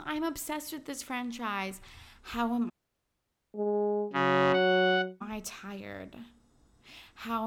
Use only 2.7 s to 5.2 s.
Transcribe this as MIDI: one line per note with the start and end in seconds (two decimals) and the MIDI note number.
3.56 4.06 56
4.13 4.52 49
4.13 5.11 54
4.53 5.01 78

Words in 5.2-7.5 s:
I tired? How